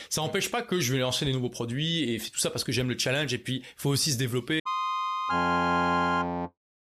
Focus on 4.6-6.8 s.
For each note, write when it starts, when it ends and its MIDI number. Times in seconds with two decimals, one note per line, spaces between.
4.66 5.29 84
4.66 5.29 87
5.30 6.45 41
5.30 6.21 80
5.30 6.21 84
5.30 6.21 89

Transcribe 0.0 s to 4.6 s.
Ça n'empêche pas que je vais lancer des nouveaux produits et tout ça parce que j'aime le challenge. Et puis il faut aussi se développer.